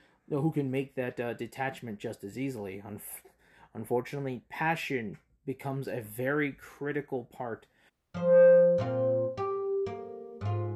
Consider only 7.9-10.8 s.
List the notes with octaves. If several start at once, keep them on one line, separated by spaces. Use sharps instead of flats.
F3 C5
A#2 C4 F4
G4
A#3
G#2 F4